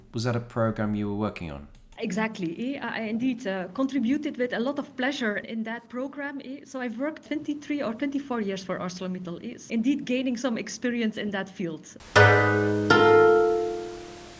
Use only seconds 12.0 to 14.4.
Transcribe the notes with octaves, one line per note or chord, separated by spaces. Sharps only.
G#2 D#4 B4 D5
F4 A4 A#4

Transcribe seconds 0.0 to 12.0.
Was that a program you were working on? Exactly. Eh? I indeed uh, contributed with a lot of pleasure in that program. Eh? So I've worked 23 or 24 years for ArcelorMittal. Indeed, gaining some experience in that field.